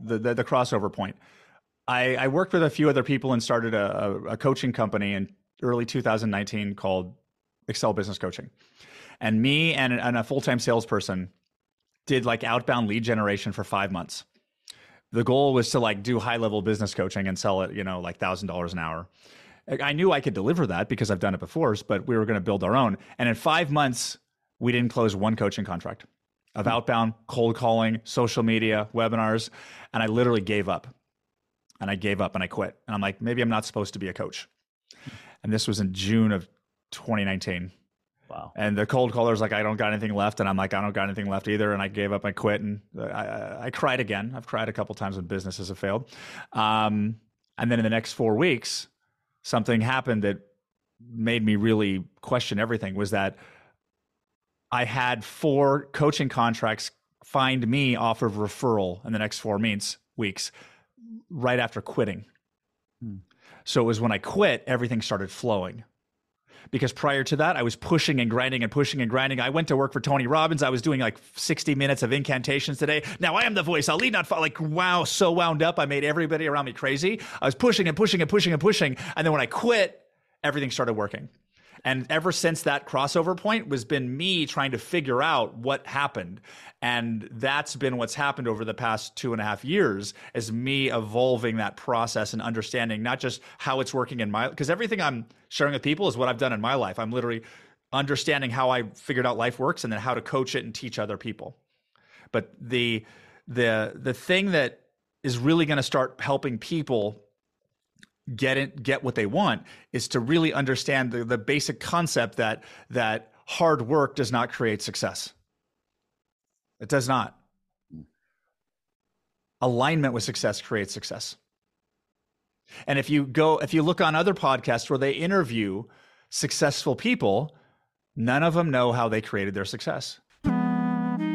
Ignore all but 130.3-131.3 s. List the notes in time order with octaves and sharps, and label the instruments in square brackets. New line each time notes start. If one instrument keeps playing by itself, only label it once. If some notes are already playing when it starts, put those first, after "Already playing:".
[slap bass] F3 G#3 C4 [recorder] B3 D4
[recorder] D#4